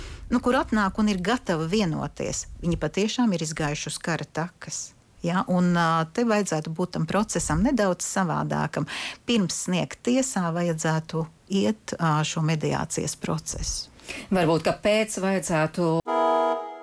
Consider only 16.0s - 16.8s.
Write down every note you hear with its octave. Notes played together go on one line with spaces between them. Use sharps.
B3 E4 G#4 A#4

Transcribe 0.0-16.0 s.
nu, kur atnāk un ir gatava vienoties. Viņi patiešām ir izgājuši uz kara takas. Ja, un te vajadzētu būt tam procesam nedaudz savādākam. Pirms sniegt tiesā, vajadzētu iet šo mediācijas procesu. Varbūt, ka pēc vajadzētu,